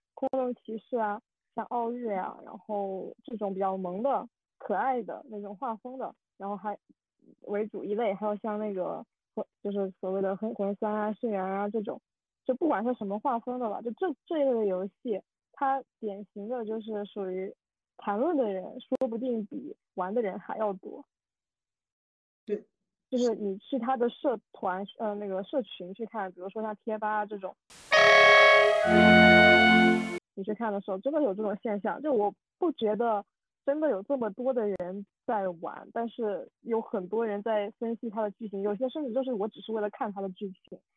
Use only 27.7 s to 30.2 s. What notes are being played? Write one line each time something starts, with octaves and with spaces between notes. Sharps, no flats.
G#4 C#5 D#5 E5
F2 A3 F4 F#5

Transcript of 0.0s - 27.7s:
空洞骑士啊，像奥日呀，然后这种比较萌的、可爱的那种画风的，然后还为主一类，还有像那个。就是所谓的黑魂三啊、血缘啊这种，就不管是什么画风的吧，就这这一类的游戏，它典型的就是属于谈论的人，说不定比玩的人还要多。对，就是你去他的社团呃那个社群去看，比如说像贴吧这种，